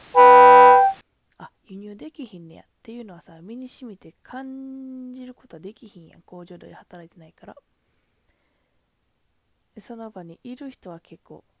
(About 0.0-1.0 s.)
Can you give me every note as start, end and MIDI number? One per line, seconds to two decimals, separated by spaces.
0.16 0.77 71
0.16 0.88 79